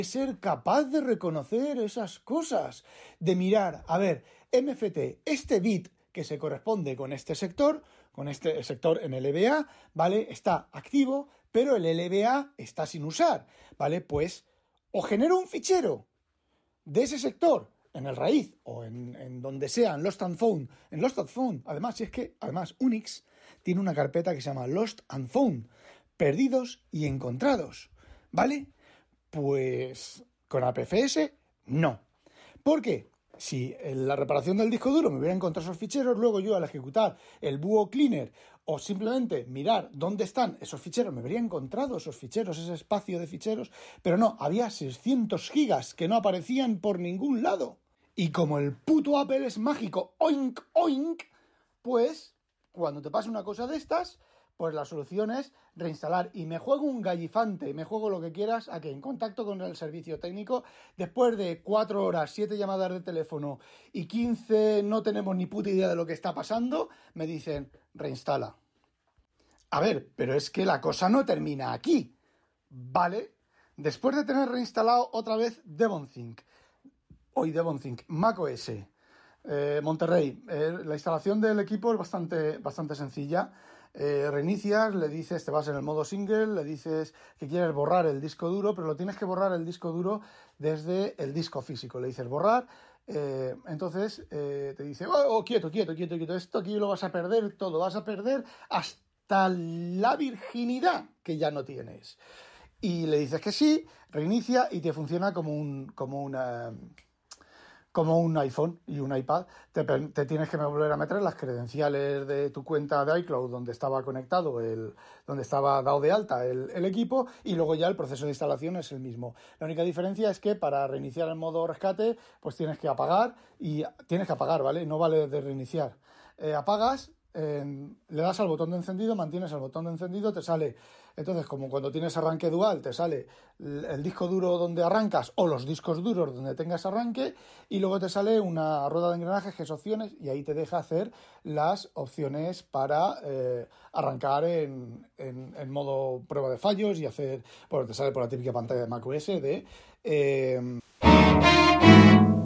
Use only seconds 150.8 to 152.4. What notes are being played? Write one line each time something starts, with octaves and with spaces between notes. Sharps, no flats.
D#2 D3 F#3 A3 D#4
D#4 F4
G#2 E3 A3 E4 F#4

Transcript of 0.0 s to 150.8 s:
ser capaz de reconocer esas cosas, de mirar, a ver, MFT, este bit que se corresponde con este sector, con este sector en LBA, ¿vale? Está activo, pero el LBA está sin usar, ¿vale? Pues o genero un fichero de ese sector en el raíz o en, donde sea, en Lost and Found, en Lost and Found, además, si es que, además, Unix tiene una carpeta que se llama Lost and Found, perdidos y encontrados, ¿vale? Pues con APFS, no. ¿Por qué? Si en la reparación del disco duro me hubiera encontrado esos ficheros, luego yo al ejecutar el Buo Cleaner o simplemente mirar dónde están esos ficheros, me habría encontrado esos ficheros, ese espacio de ficheros, pero no, había 600 gigas que no aparecían por ningún lado. Y como el puto Apple es mágico, oink, oink, pues cuando te pasa una cosa de estas, pues la solución es reinstalar. Y me juego un gallifante, me juego lo que quieras, a que en contacto con el servicio técnico, después de cuatro horas, siete llamadas de teléfono y 15 no tenemos ni puta idea de lo que está pasando, me dicen reinstala. A ver, pero es que la cosa no termina aquí. ¿Vale? Después de tener reinstalado otra vez DevonThink, hoy DevonThink, macOS, eh, Monterrey, eh, la instalación del equipo es bastante, bastante sencilla. Eh, reinicias, le dices, te vas en el modo single, le dices que quieres borrar el disco duro, pero lo tienes que borrar el disco duro desde el disco físico. Le dices borrar, eh, entonces eh, te dice, oh, oh, quieto, quieto, quieto, quieto, esto aquí lo vas a perder todo, vas a perder hasta la virginidad que ya no tienes. Y le dices que sí, reinicia y te funciona como un, como una como un iPhone y un iPad, te, tienes que volver a meter las credenciales de tu cuenta de iCloud donde estaba conectado, el, donde estaba dado de alta el, el, equipo y luego ya el proceso de instalación es el mismo. La única diferencia es que para reiniciar el modo rescate, pues tienes que apagar y tienes que apagar, ¿vale? No vale de reiniciar. Eh, apagas le das al botón de encendido, mantienes el botón de encendido, te sale, entonces como cuando tienes arranque dual, te sale el disco duro donde arrancas o los discos duros donde tengas arranque y luego te sale una rueda de engranajes que es opciones y ahí te deja hacer las opciones para eh, arrancar en, en, modo prueba de fallos y hacer, bueno, te sale por la típica pantalla de macOS de eh,